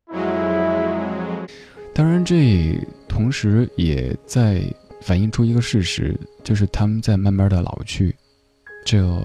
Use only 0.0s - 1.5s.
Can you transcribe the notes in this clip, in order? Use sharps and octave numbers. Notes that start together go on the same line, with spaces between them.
F2 F#3 G#3 E4